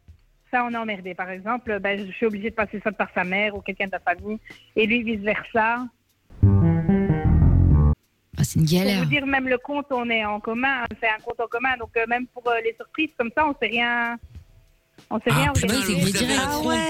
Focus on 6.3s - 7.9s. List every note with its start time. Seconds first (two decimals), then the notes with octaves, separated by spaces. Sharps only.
6.43 G2
6.62 E3
6.89 G3
7.09 D#3
7.25 D#1
7.41 F1
7.70 D2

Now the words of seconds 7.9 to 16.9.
Ah, C'est une Pour galère. vous dire, même le compte, on est en commun, c'est un compte en commun, donc euh, même pour euh, les surprises comme ça, on sait rien. On sait rien Ah, putain, organiser. oui, vous c'est avez un Ah compte ouais.